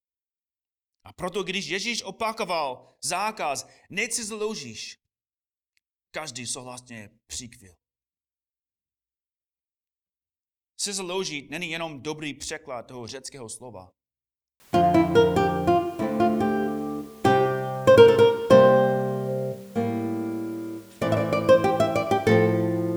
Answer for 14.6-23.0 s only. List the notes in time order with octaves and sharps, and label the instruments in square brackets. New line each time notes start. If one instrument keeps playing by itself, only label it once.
[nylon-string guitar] F2 D3 F3 C4 F4
E4
A#4
G4
F4
D2 D3 A3 C4 E4
F4
G4
C3 G3 C4 G4
C5
A#4
A4
A#4
C3 G3 A#3 C5
A2 G3 A#3
A2 E3 A3 C4 D5
E5
D5
D5
C5
G4
E5
D5
G4
A2 F3 C4 A4